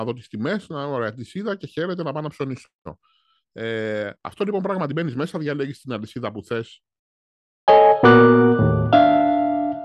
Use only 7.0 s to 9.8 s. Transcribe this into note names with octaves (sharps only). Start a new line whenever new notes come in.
A4 C#5 D#5 G#5
A#2 B3 F#4 A#4 D6 F#6
D#2 A2
D4 E5 F5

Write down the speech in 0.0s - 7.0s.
δω τις τιμές, να ωραία, τις είδα και χαίρεται να πάω να ψωνίσω. Ε, αυτό λοιπόν πράγματι μπαίνεις μέσα, διαλέγεις την αλυσίδα που θες,